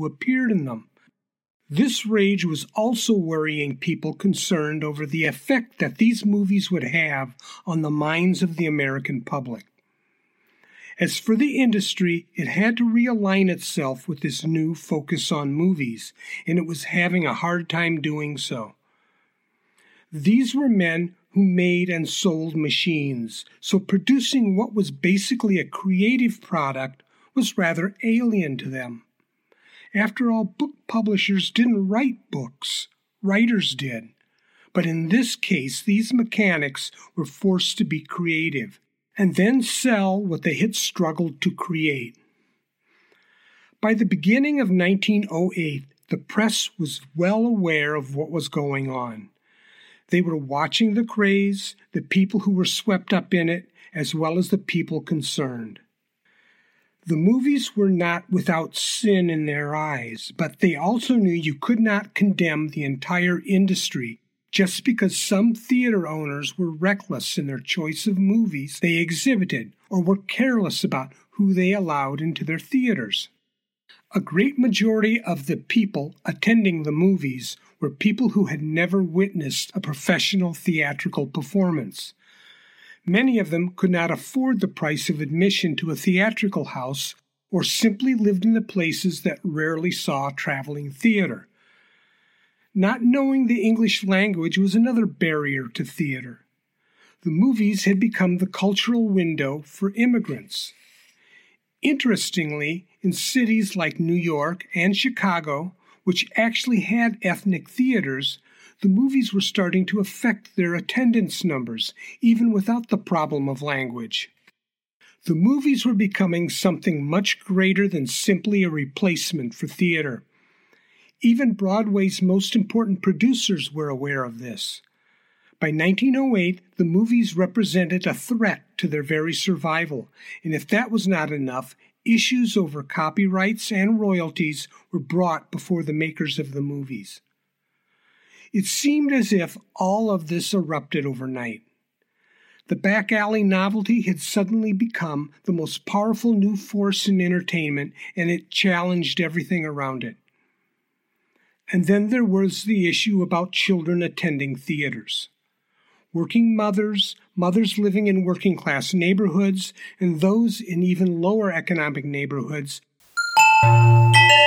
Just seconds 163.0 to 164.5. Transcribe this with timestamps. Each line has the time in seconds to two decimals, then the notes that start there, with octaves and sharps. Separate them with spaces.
163.17 F6
163.37 A5 E7
163.63 A#2
164.14 A5 B6 G7
164.29 D5 F7